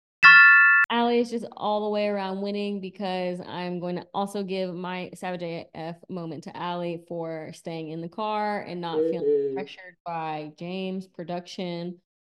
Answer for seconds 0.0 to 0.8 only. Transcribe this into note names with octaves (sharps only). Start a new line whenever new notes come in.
C#6 F6 A6 B6 E7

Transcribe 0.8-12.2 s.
Ally is just all the way around winning because I'm going to also give my Savage AF moment to Ally for staying in the car and not feeling Mhm. pressured by James, production,